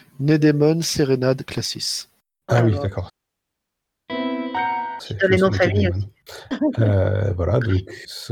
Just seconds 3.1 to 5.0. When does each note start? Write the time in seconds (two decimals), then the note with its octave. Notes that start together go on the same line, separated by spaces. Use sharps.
4.10 B3 C4 E4
4.54 F#5 A#5 G6 C#7